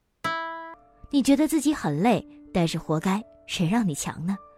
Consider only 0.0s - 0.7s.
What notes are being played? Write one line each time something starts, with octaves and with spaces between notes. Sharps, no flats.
E4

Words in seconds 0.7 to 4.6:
你觉得自己很累，但是活该，谁让你强呢？